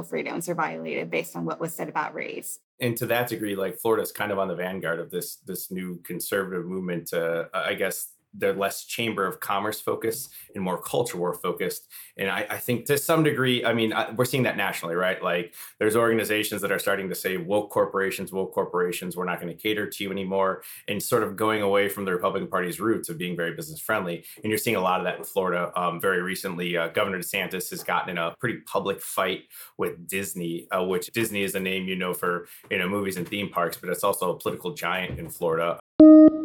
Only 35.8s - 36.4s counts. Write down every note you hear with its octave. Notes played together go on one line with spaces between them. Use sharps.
D#4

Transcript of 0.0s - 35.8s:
freedoms are violated based on what was said about race. And to that degree, like Florida's kind of on the vanguard of this this new conservative movement. Uh, I guess they're less chamber of commerce focused and more culture war focused. And I, I think to some degree, I mean, I, we're seeing that nationally, right? Like there's organizations that are starting to say woke corporations, woke corporations, we're not going to cater to you anymore, and sort of going away from the Republican Party's roots of being very business friendly. And you're seeing a lot of that in Florida. Um, very recently, uh, Governor DeSantis has gotten in a pretty public fight with Disney, uh, which Disney is a name you know for you know movies and theme parks, but it's also a political giant in Florida.